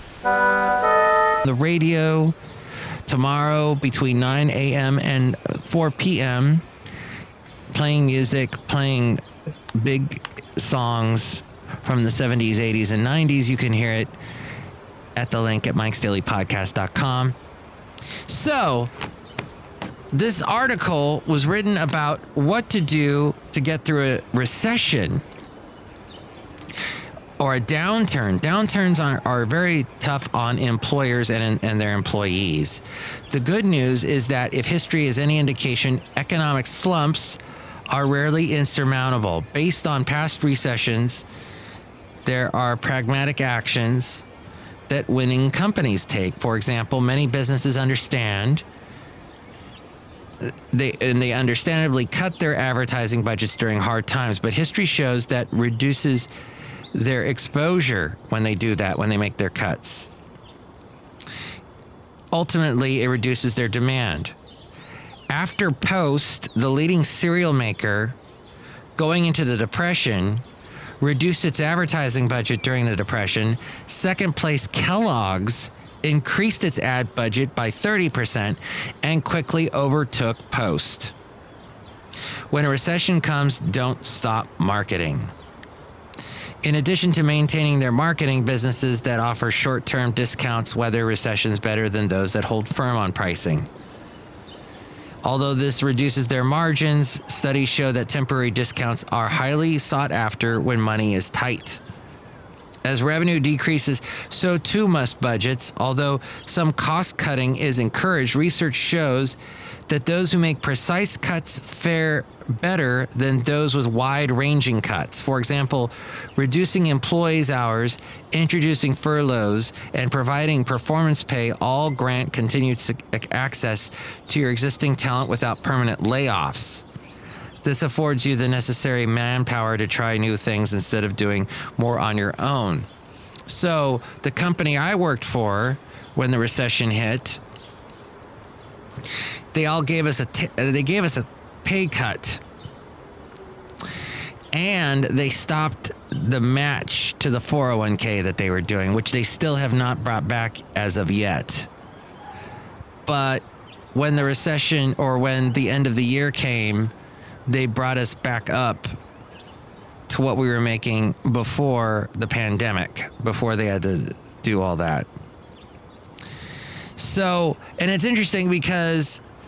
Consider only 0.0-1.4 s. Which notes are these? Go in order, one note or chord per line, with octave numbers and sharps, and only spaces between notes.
G3 B3 B4
A4 D#5